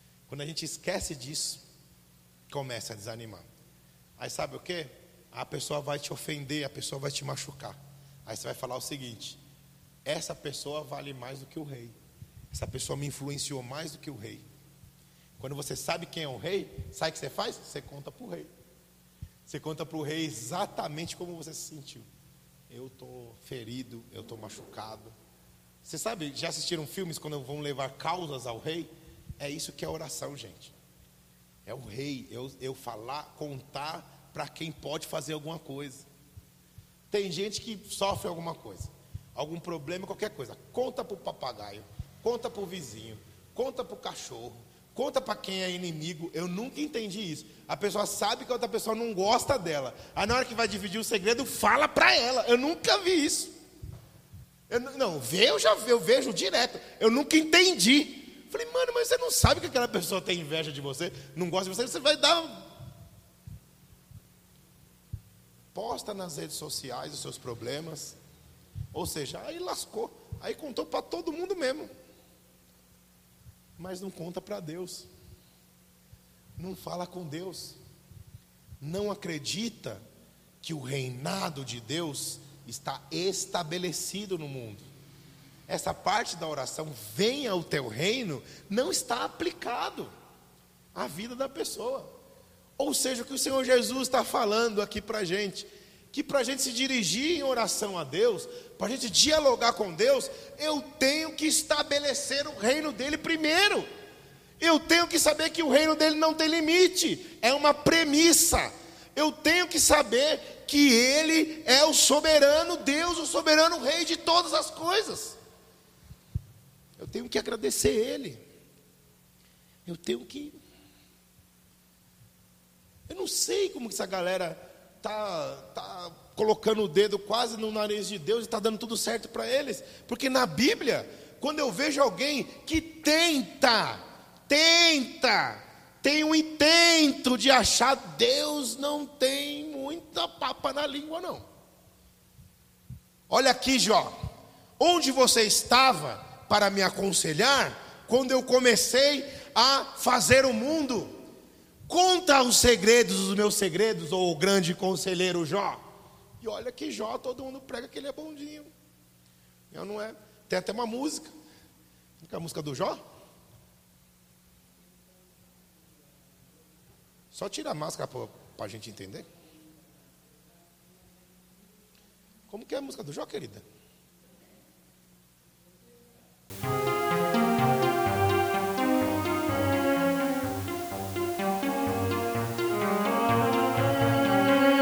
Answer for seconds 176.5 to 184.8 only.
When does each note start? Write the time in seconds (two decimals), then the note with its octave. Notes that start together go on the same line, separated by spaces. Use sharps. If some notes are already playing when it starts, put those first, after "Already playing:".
Already playing: G2
176.63 C3 G#4
176.87 F4
177.11 F3
177.34 A#3 G4
177.58 C3
177.82 F4
178.06 G2
178.29 F4
178.54 G3
178.77 C4 D#4
179.01 G2
179.25 F4
179.49 G2 C#4
179.72 F4
179.96 F3
180.20 C4
180.43 G2
180.68 F4
180.91 G2
181.16 F4
181.39 G3
181.63 A#3 C#4
181.87 G2
182.11 F4
182.35 A#2
182.58 F4
182.70 G#3
182.81 G3
183.05 A#3 C#4
183.29 A#2
183.41 C4
183.53 F4
183.77 A#2 C#4
184.01 A#2
184.25 G3
184.48 C4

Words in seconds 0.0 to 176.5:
Quando a gente esquece disso, começa a desanimar. Aí sabe o que? A pessoa vai te ofender, a pessoa vai te machucar. Aí você vai falar o seguinte: essa pessoa vale mais do que o rei. Essa pessoa me influenciou mais do que o rei. Quando você sabe quem é o rei, sabe o que você faz? Você conta para o rei. Você conta para o rei exatamente como você se sentiu. Eu estou ferido, eu estou machucado. Você sabe, já assistiram filmes quando vão levar causas ao rei? É isso que é oração, gente. É o rei, eu, eu falar, contar para quem pode fazer alguma coisa. Tem gente que sofre alguma coisa, algum problema, qualquer coisa. Conta para o papagaio, conta para o vizinho, conta para o cachorro, Conta para quem é inimigo. Eu nunca entendi isso. A pessoa sabe que a outra pessoa não gosta dela. Aí na hora que vai dividir o segredo, fala para ela. Eu nunca vi isso. Eu, não, ver eu já eu vejo direto. Eu nunca entendi. Falei, mano, mas você não sabe que aquela pessoa tem inveja de você, não gosta de você, você vai dar. Posta nas redes sociais os seus problemas. Ou seja, aí lascou. Aí contou para todo mundo mesmo mas não conta para Deus, não fala com Deus, não acredita que o reinado de Deus está estabelecido no mundo. Essa parte da oração, venha o teu reino, não está aplicado à vida da pessoa. Ou seja, o que o Senhor Jesus está falando aqui para a gente que para a gente se dirigir em oração a Deus, para a gente dialogar com Deus, eu tenho que estabelecer o reino dele primeiro. Eu tenho que saber que o reino dele não tem limite, é uma premissa. Eu tenho que saber que ele é o soberano Deus, o soberano rei de todas as coisas. Eu tenho que agradecer ele. Eu tenho que Eu não sei como que essa galera tá, tá colocando o dedo quase no nariz de Deus e está dando tudo certo para eles. Porque na Bíblia, quando eu vejo alguém que tenta, tenta, tem um intento de achar, Deus não tem muita papa na língua, não. Olha aqui, Jó, onde você estava para me aconselhar quando eu comecei a fazer o mundo? Conta os segredos, os meus segredos, ou o grande conselheiro Jó. E olha que Jó, todo mundo prega que ele é bondinho. Eu não é. Tem até uma música. É a música do Jó? Só tira a máscara para a gente entender. Como que é a música do Jó, querida?